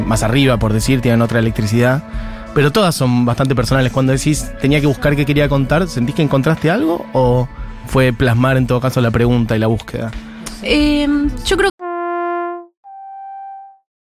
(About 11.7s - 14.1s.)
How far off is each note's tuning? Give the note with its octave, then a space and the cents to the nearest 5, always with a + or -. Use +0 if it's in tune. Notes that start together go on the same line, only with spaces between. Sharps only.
F4 -10
G5 -5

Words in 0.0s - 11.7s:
más arriba, por decir, tienen otra electricidad. Pero todas son bastante personales. Cuando decís tenía que buscar qué quería contar, ¿sentís que encontraste algo? ¿O fue plasmar en todo caso la pregunta y la búsqueda? Eh, yo creo